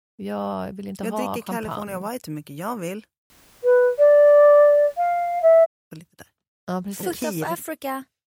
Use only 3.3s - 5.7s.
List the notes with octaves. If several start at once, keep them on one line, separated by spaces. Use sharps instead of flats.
B4
D5
F5
E5